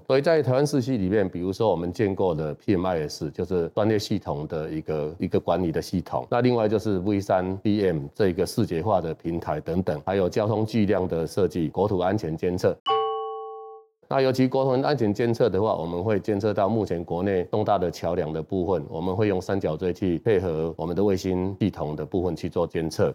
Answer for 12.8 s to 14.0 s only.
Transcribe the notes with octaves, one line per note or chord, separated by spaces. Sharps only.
A4 G5 C#6 F#7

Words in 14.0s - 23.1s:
那尤其国土安全监测的话，我们会监测到目前国内重大的桥梁的部分，我们会用三角锥去配合我们的卫星系统的部分去做监测。